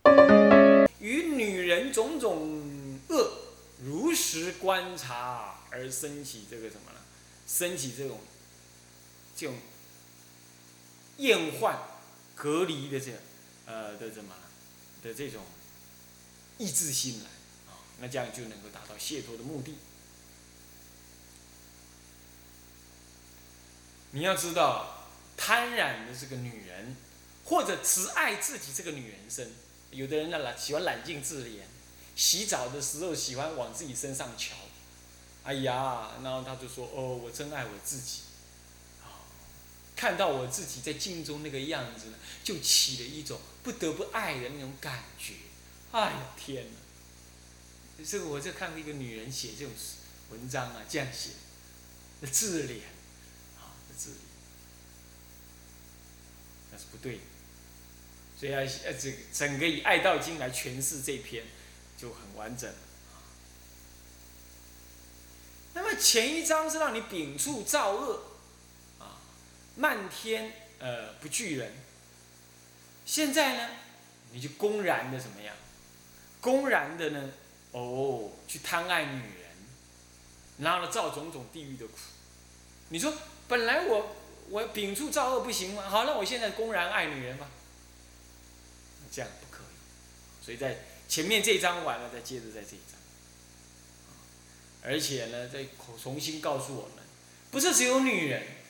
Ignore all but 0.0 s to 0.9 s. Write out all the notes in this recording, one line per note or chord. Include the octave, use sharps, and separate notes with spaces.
C#4 D5
D5
G#3 D#5
C#4 E5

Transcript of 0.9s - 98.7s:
与女人种种恶如实观察而升起这个什么呢？升起这种这种。厌患、隔离的这，呃的怎么的这种意志心来啊，那这样就能够达到解脱的目的。你要知道，贪婪的这个女人，或者只爱自己这个女人身，有的人呢懒喜欢揽镜自怜，洗澡的时候喜欢往自己身上瞧，哎呀，然后他就说：“哦，我真爱我自己。”看到我自己在镜中那个样子呢，就起了一种不得不爱的那种感觉。哎呀天哪！这个我就看过一个女人写这种文章啊，这样写，自怜，啊，自怜，那是不对的。所以要呃，这个整个以《爱道经》来诠释这篇，就很完整。那么前一章是让你摒除造恶。漫天呃不惧人，现在呢，你就公然的怎么样？公然的呢，哦，去贪爱女人，然后呢造种种地狱的苦。你说本来我我秉住造恶不行吗？好，那我现在公然爱女人吧？这样不可以。所以在前面这一章完了，再接着在这一章。而且呢，再重新告诉我们，不是只有女人。